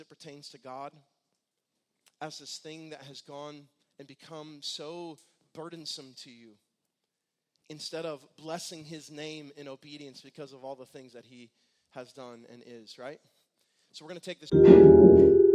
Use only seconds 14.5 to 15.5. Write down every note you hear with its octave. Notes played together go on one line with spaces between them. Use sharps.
D#3 F4 G4
G3 A#3 C#4 E4 F#4 G#4
D#3
G3 A#3 C#4 E4